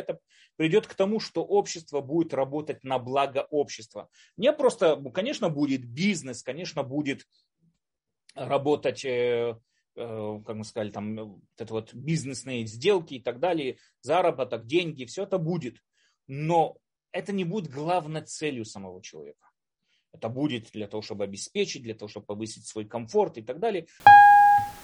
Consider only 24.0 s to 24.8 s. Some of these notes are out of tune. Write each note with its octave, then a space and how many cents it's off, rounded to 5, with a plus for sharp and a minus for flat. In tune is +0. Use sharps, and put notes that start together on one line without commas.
G#5 -25